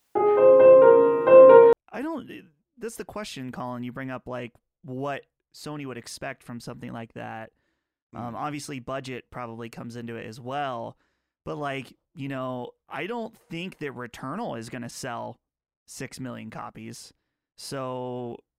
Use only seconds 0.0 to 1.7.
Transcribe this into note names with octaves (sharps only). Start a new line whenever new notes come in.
G#4
C5
C5
A#4
C5
A#4